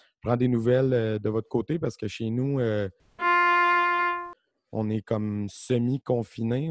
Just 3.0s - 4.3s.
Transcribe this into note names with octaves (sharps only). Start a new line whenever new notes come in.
F4